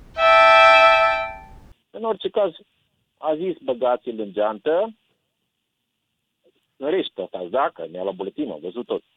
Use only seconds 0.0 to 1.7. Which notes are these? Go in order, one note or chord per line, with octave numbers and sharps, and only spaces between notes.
E5 G5 A5